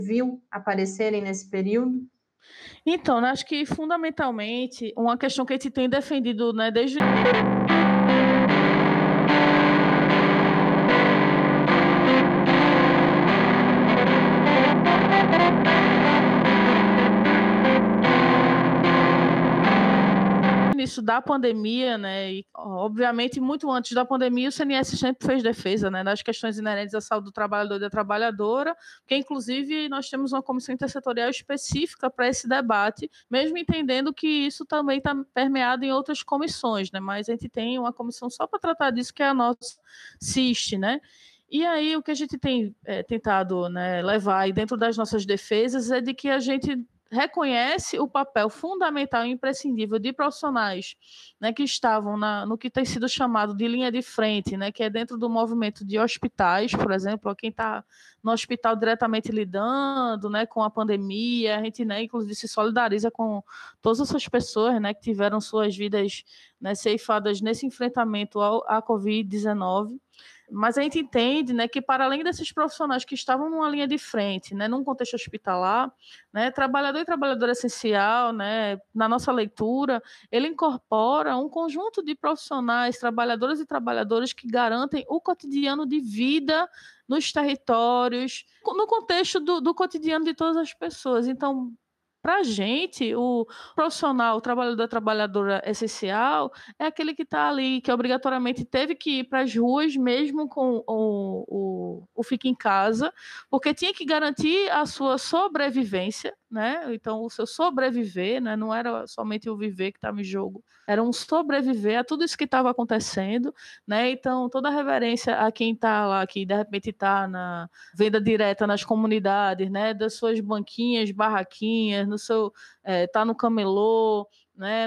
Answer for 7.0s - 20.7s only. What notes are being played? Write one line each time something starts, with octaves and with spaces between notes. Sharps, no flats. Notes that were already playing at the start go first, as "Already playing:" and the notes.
Already playing: B2 G3
A4
B4
A4
B2 G3 E4
C4
E2 D3 G3
E2 D3 G3 D4
E2 D3 G3
E2 D3 G3 B3
G2 D3 F3 B3
C4
G2 D3 F3 C4
D4
C4
E2 B2 G3
A3
B3
E2 B2 G3 C4
D4
C4
D4
E2 B2 G3 F4
G4
E4
F4
E2 B2 G3 E4
D4
A2 G3 C4
B3
A3
B3
A2 G3 D4
C4
E2 C3 F3 B3
E2 C3 F3
F2 C3 G3 A3
F2 C3 G3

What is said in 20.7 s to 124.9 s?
início da pandemia, né, e obviamente muito antes da pandemia, o CNS sempre fez defesa né, das questões inerentes à saúde do trabalhador e da trabalhadora, que inclusive nós temos uma comissão intersetorial específica para esse debate, mesmo entendendo que isso também está permeado em outras comissões, né, mas a gente tem uma comissão só para tratar disso, que é a nossa CIST, né? E aí o que a gente tem é, tentado né, levar dentro das nossas defesas é de que a gente reconhece o papel fundamental e imprescindível de profissionais né, que estavam na, no que tem sido chamado de linha de frente, né, que é dentro do movimento de hospitais, por exemplo, quem está no hospital diretamente lidando né, com a pandemia, a gente né, inclusive se solidariza com todas essas pessoas né, que tiveram suas vidas né, ceifadas nesse enfrentamento ao, à Covid-19. Mas a gente entende né, que, para além desses profissionais que estavam numa linha de frente, né, num contexto hospitalar, né, trabalhador e trabalhadora essencial, né, na nossa leitura, ele incorpora um conjunto de profissionais, trabalhadores e trabalhadoras que garantem o cotidiano de vida nos territórios, no contexto do, do cotidiano de todas as pessoas. Então, Para a gente, o profissional, o trabalhador, a trabalhadora essencial é aquele que está ali, que obrigatoriamente teve que ir para as ruas, mesmo com o, o, o em casa, porque tinha que garantir a sua sobrevivência, né? Então, o seu sobreviver, né? Não era somente o viver que estava em jogo, era um sobreviver a tudo isso que estava acontecendo, né? Então, toda a reverência a quem está lá, que de repente está na venda direta nas comunidades, né? Das suas banquinhas, barraquinhas, no seu, é, tá no camelô, né?